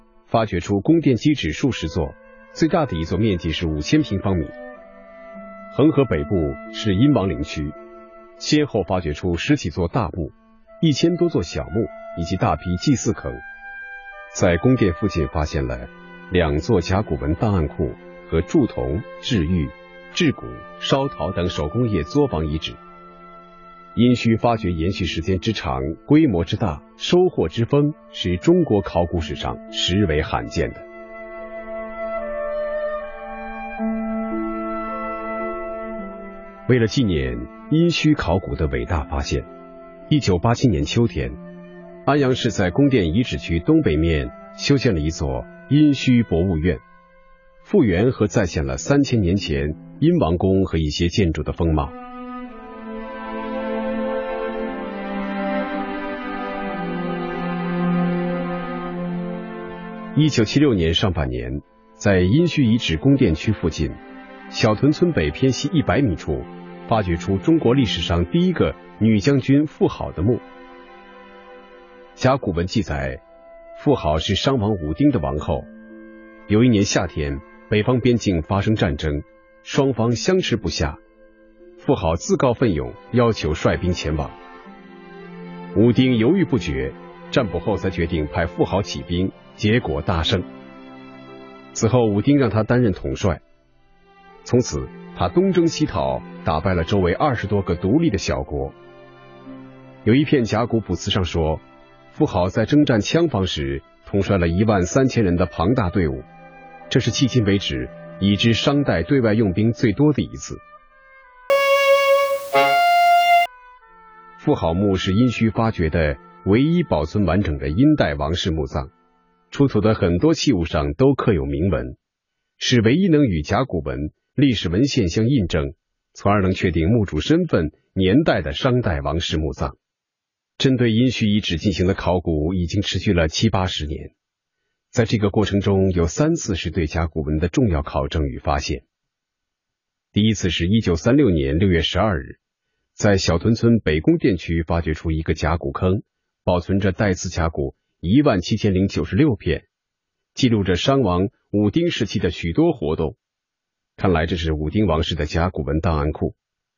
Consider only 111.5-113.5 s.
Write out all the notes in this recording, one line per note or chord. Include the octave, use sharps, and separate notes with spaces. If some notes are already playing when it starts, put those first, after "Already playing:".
Already playing: C#5
G#4 C#5 F5